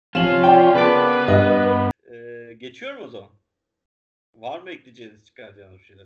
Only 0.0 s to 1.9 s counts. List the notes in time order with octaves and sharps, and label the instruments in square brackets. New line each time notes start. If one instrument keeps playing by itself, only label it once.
[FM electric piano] C3 F3 [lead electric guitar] C#4 [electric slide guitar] F4 [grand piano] E7 F#7
[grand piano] D5 G5
[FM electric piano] C#3 A5 D6 [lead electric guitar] A#3 B3 [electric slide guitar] B4
[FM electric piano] G2 [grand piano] D#5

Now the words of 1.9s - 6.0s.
Ee, geçiyorum o zaman. Var mı ekleyeceğiniz çıkaracağınız bir şeyler?